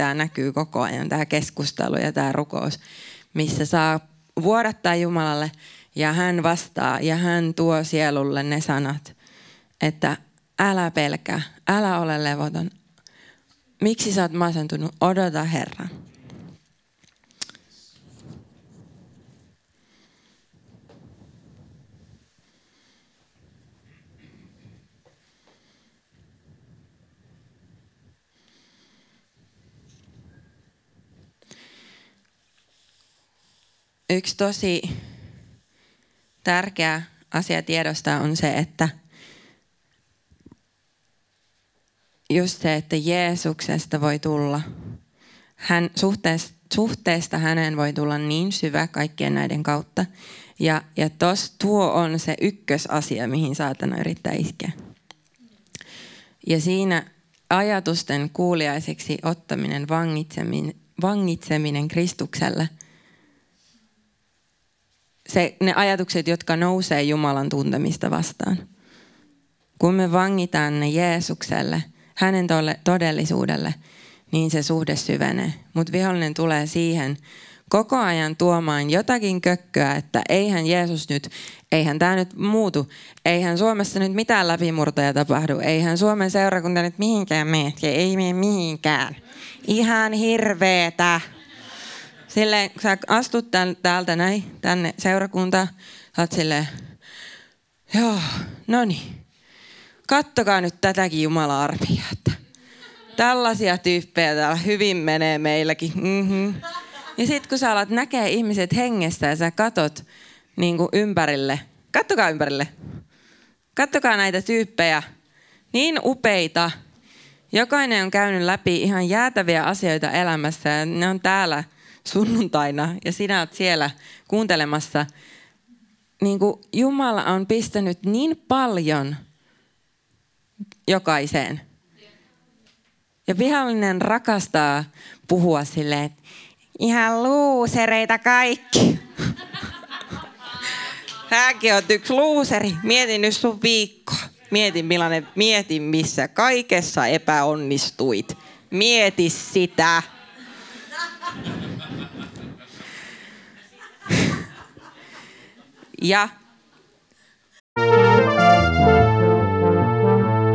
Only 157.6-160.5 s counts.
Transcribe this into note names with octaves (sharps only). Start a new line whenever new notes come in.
A#2 A#4
A4
G3
A#4
A2 C5
D5
F3 F5
F5
E2 F5
F5
D3 G3
A4
A2 A4
F3
G2
F3
A#2
G3
A2